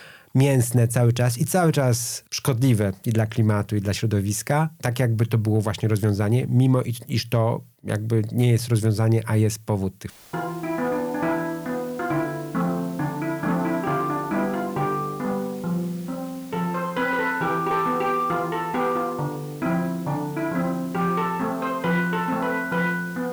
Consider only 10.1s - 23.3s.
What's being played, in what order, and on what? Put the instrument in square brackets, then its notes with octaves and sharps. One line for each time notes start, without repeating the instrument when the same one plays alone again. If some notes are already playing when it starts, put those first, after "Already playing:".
[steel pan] E3 F4
E4
B3
D4
D4
E3 E4
B3
F4
D3 E4
F3 A3 C4
D3 D4
E4
F3 A3 C4 D4
E4
G4
D3 F4
D4
G3 B3 E4
F4
D3 G4
G3 B3
F3
C4
F3 A4
C5
C4 B4
B4
A4
E3 G4
G4
A4
B3
G4
E3 F4
A4
B3 G4
F4
D3
F3 C4 E4
D3 D4
E4
F3 C4
F3 G4
A4
A3 C4
C5
F3 B4
A4
A3 C4
B4
F3 B4
B3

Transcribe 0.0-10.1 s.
mięsne cały czas i cały czas szkodliwe i dla klimatu, i dla środowiska, tak jakby to było właśnie rozwiązanie, mimo iż to jakby nie jest rozwiązanie, a jest powód tych